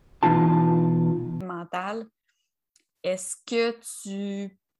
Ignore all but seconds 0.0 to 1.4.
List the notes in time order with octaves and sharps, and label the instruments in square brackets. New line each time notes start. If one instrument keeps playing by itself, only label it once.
[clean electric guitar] B2 E3 D#4 F4 A5